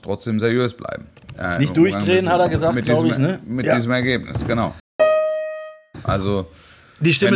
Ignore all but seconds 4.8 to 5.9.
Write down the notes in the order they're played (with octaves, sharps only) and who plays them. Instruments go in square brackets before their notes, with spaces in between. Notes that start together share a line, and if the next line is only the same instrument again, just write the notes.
[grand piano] D#5